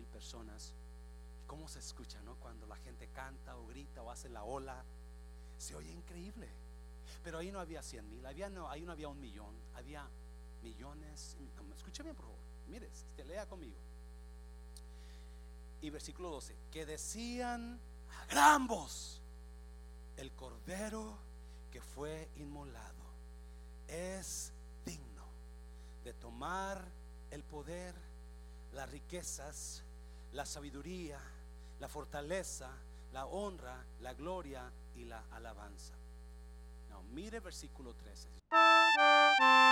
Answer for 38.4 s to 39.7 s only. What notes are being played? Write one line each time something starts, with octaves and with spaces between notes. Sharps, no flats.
E4 A5
D4 G5
C4 A5